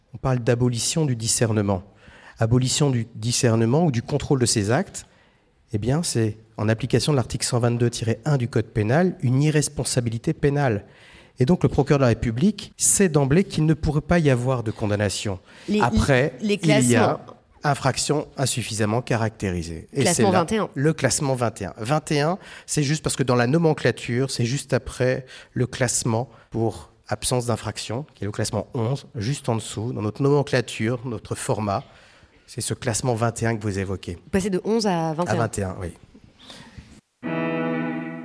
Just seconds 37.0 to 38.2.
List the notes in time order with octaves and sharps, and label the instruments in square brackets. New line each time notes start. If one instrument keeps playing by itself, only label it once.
[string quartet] E3 [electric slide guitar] B3 D#4 G#4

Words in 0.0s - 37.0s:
On parle d'abolition du discernement. Abolition du discernement ou du contrôle de ses actes, eh bien c'est en application de l'article 122-1 du Code pénal, une irresponsabilité pénale. Et donc le procureur de la République sait d'emblée qu'il ne pourrait pas y avoir de condamnation. Les- Après, les il y a. infraction insuffisamment caractérisée. Et Classement c'est là 21. Le classement 21. 21, c'est juste parce que dans la nomenclature, c'est juste après le classement pour absence d'infraction, qui est le classement 11, juste en dessous, dans notre nomenclature, notre format. C'est ce classement 21 que vous évoquez. Vous passez de 11 à 21. À 21, oui.